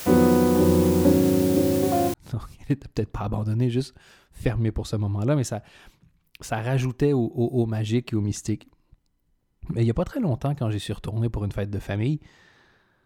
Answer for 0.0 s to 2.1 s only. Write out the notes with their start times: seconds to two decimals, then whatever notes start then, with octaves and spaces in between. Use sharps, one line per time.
0.06 F2 D#3 F#3 B3
0.55 F2 D#3 F#3
1.05 G#2 D#3 F#3 C#4
1.54 G#2 D#3 F#3
1.82 F#4
1.92 F4